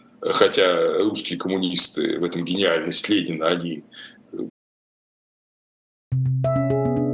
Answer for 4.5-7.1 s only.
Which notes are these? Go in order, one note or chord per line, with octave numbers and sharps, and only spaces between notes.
C3
C3
E5
C#4
G#4
B3
D4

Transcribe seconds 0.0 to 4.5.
хотя русские коммунисты в этом гениальность Ленина, они